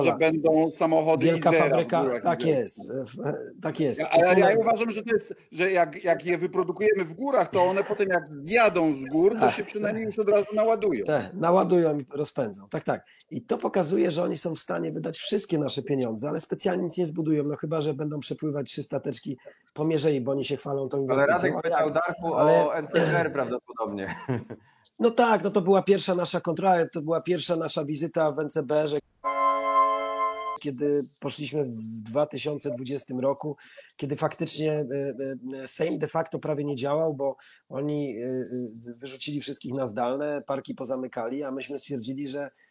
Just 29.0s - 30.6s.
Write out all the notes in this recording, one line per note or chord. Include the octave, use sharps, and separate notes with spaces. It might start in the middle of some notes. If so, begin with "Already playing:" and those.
C#4 A4 E5 F5 C6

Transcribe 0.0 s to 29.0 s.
że będą samochody Wielka Izera w fabryka, górach, tak wiesz. jest, tak jest. Ale ja Czekunek- uważam, że to jest, że jak, jak je wyprodukujemy w górach, to one potem jak zjadą z gór, to Tak. się przynajmniej już od razu naładują. Te, naładują i rozpędzą. Tak, tak. I to pokazuje, że oni są w stanie wydać wszystkie nasze pieniądze, ale specjalnie nic nie zbudują, no chyba, że będą przepływać trzy stateczki po Mierzei, bo oni się chwalą tą Ale inwestycją. Radek A pytał? Darku Ale- o NCR prawdopodobnie. No tak, no to była pierwsza nasza kontrola, to była pierwsza nasza wizyta w NCBR-ze,